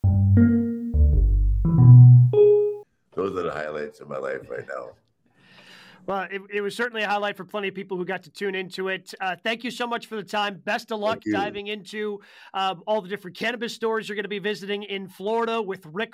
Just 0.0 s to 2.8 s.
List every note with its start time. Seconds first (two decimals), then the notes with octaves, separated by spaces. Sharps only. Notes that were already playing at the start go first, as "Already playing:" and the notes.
0.04 G2
0.37 A#3
0.94 D2
1.13 G1
1.65 E3
1.78 B2
2.33 G#4